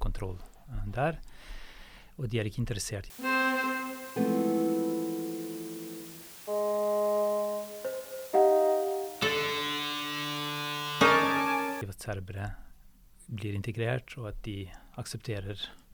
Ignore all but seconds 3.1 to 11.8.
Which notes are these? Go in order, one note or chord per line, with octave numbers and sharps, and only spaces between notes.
C4 C5
E3 F3 G#3 A3 B3 C4
G#3
C5
D#4 G4 F5 F#5
D3 A4
C#4 D#4 A#4 G#5 A5 D6